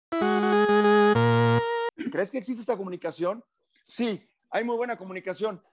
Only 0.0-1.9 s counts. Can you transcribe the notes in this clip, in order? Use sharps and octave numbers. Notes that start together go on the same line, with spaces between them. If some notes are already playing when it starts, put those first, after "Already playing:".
E4
G#3 F#4
F#4
G#4
G#3
G#4
A#2 A#4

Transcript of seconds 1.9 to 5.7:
¿crees que existe esta comunicación? Sí, hay muy buena comunicación.